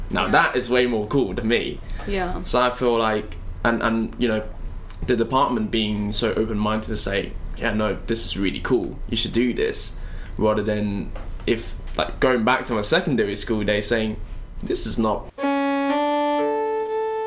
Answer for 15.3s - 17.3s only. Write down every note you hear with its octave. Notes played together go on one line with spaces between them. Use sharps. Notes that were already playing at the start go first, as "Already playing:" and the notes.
C#4
D4
A4
A4